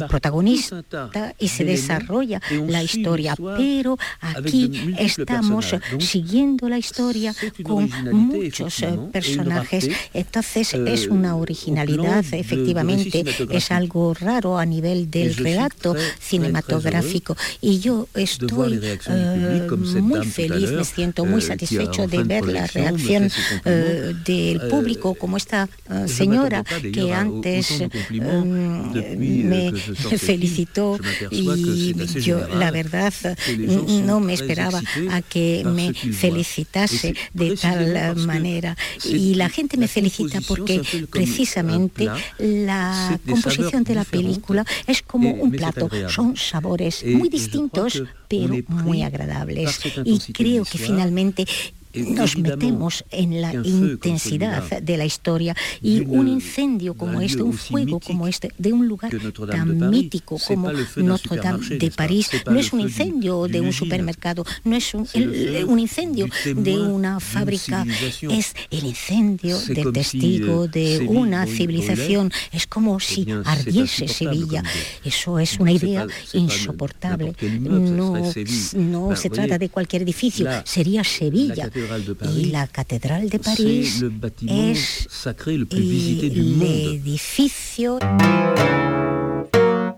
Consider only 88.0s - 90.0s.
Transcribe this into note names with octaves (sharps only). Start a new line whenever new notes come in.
G2
E3 F3
D2 C#3 E3
F#3 A#3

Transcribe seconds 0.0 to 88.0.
protagonista y se desarrolla la historia, pero aquí estamos siguiendo la historia con muchos eh, personajes, entonces es una originalidad, efectivamente, es algo raro a nivel del relato cinematográfico. y yo estoy eh, muy feliz, me siento muy satisfecho de ver la reacción eh, del público como esta señora que antes me felicitó y yo la verdad no me esperaba a que me felicitase de tal manera. y la gente me felicita porque precisamente la composición de la película es como un plato, son sabores muy distintos pero muy agradables. y creo que finalmente nos metemos en la intensidad de la historia y un incendio como este, un fuego como este, de un lugar tan mítico como Notre Dame de París, no es un incendio de un supermercado, no es un, incendio de una fábrica, es el incendio del testigo de una civilización, es como si ardiese Sevilla. Eso es una idea insoportable. No, no se trata de cualquier edificio, sería Sevilla y la catedral de París es el edificio